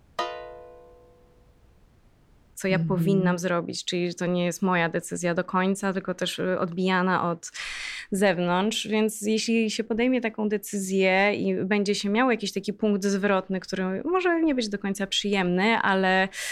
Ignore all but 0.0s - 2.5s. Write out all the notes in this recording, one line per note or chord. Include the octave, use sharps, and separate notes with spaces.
F4 A4 B4 D#5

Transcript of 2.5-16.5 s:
Co ja Mhm. powinnam zrobić, czyli to nie jest moja decyzja do końca, tylko też y, odbijana od zewnątrz, więc jeśli się podejmie taką decyzję i będzie się miał jakiś taki punkt zwrotny, który może nie być do końca przyjemny, ale